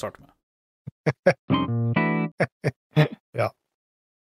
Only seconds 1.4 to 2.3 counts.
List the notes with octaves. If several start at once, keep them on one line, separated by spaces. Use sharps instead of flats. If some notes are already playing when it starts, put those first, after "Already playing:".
C2 F2 G3 C#4 D#4 C6
A#2
E3 A3 D4 E4 F#4 B4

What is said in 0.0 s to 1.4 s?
starte med.